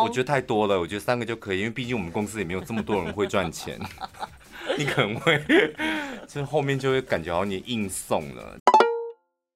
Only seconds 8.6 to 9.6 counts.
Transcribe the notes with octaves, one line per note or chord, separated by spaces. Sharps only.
B5
A5
A#4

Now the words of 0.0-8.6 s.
我觉得太多了，我觉得三个就可以，因为毕竟我们公司也没有这么多人会赚钱。你可能会，就后面就会感觉好像你硬送了。